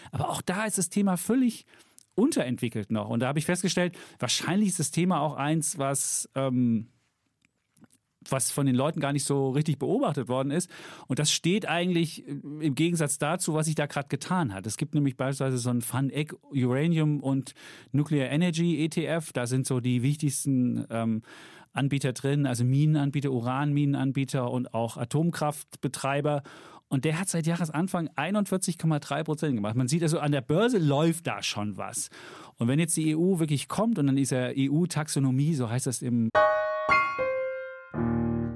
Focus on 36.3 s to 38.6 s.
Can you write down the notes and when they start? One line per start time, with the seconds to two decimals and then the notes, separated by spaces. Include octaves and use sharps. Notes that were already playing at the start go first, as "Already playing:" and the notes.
36.35 D#5 G#5 C#6 F#6
36.89 C#6 F6 C7 D#7
37.19 C5
37.94 D#2 A#2